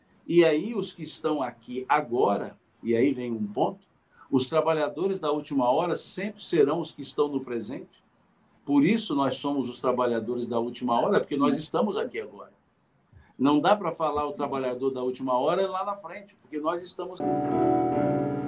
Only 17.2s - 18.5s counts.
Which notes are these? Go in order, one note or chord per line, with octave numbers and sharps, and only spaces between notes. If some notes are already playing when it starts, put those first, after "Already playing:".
Already playing: E1 D2 C#3 G3 D4 E4 F#4
E1 F#4
E4
D4 F#4
D2 C#3 G3 D4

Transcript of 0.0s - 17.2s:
E aí, os que estão aqui agora, e aí vem um ponto, os trabalhadores da última hora sempre serão os que estão no presente. Por isso nós somos os trabalhadores da última hora, porque nós estamos aqui agora. Não dá para falar o trabalhador da última hora lá na frente, porque nós estamos